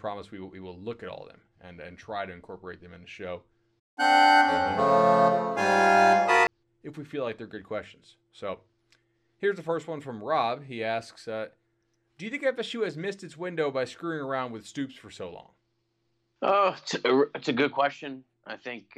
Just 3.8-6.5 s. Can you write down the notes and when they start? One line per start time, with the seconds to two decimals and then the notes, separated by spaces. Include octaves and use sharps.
3.99 C4 D4 F#5 F#6 G6
4.46 F2 C#4
4.60 G2
4.76 C#3 F3 A3
5.57 G#2 G3 F4 F5 G#5
6.28 F4 F#4 A#4 A5 B5 D#6